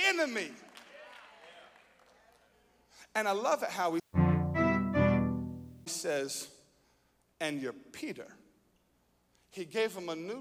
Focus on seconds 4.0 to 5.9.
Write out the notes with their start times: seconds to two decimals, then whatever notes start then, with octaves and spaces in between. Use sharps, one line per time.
4.15 F2 D3 F3
4.55 B2 G3 E4 E5
4.94 E2 B2 G3 D4 D5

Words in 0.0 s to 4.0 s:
enemy. And I love it how he